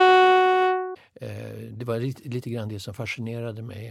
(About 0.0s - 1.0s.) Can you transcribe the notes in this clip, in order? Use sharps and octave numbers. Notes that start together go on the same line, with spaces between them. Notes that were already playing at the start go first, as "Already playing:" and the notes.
Already playing: F#4